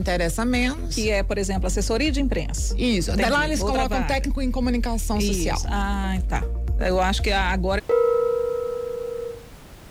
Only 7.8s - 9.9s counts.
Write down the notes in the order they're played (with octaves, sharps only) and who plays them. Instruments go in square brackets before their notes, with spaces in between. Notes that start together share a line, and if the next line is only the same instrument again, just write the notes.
[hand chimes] A#4 B4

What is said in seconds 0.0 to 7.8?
interessa menos. Que é, por exemplo, assessoria de imprensa. Isso. Entendi. Lá eles Outra colocam vaga. técnico em comunicação Isso. social. Ah, tá. Eu acho que agora